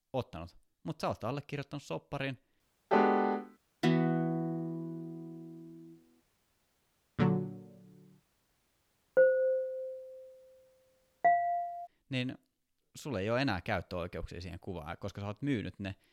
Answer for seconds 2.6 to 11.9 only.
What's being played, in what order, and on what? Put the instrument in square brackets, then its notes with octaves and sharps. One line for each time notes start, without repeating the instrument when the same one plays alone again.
[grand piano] G#3 B3 D4 F#4 G4 A4
[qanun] E3 B3 F#4
[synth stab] A#2 D3 F#3
[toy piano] C5
F5